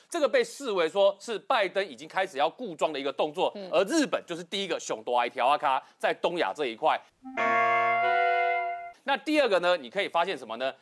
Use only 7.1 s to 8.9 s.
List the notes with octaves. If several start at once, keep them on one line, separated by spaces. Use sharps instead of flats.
C4
A#2 C#5 E5 F5
F#4 B4